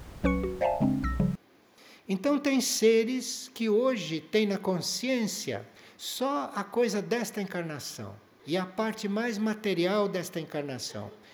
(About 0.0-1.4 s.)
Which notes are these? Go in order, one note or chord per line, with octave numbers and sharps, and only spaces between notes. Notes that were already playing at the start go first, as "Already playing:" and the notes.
C2 F#3 C#4 B4 C#6 C#7
F#4
C5 D5 E5 F5 G#5 A5
C#3 G#3 C4 D4
B1 E6 A#6
C#3 F3 G3